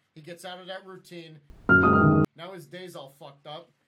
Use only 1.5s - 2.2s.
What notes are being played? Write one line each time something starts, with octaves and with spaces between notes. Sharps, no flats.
F#2 F6
G#3 D#6
F6
D#3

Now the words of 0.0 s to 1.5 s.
He gets out of that routine.